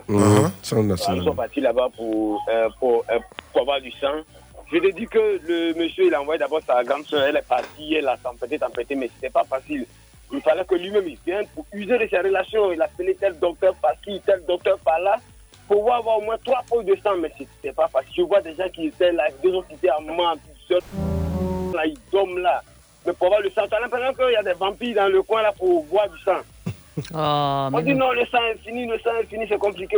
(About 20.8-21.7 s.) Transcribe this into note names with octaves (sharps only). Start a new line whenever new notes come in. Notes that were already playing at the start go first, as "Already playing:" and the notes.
E2 C#3 G3
F#3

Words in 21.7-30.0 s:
là, ils dorment là. Mais pour avoir le sang, tu as l'impression qu'il y a des vampires dans le coin là pour boire du sang. Oh, On dit non. le sang est fini, le sang est fini, c'est compliqué.